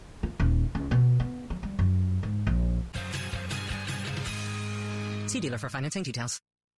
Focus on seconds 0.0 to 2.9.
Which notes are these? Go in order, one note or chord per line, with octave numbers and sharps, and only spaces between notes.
F4
D#1
C#2
B2
B3
F#3
G3
F#2
G#2
A#1